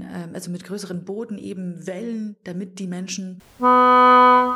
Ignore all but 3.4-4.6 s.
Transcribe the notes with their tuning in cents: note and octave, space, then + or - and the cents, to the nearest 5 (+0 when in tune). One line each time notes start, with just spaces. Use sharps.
B3 +20